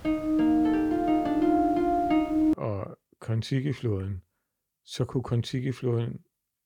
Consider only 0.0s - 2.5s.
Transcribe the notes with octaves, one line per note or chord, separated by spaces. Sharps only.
D#4
A#3
A4
G4
F4
D#4
D4
F4
F4
D#4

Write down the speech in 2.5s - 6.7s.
og Kontiki-floden, så kunne Kontiki-floden,